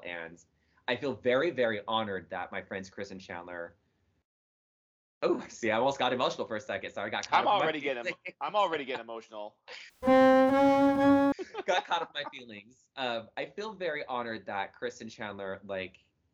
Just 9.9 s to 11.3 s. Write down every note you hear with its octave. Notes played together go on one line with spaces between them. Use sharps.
C4
C#4
C#4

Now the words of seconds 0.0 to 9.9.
And I feel very, very honored that my friends Chris and Chandler. Oh, see, I almost got emotional for a second. Sorry, I got caught. I'm already getting. I'm already getting emotional.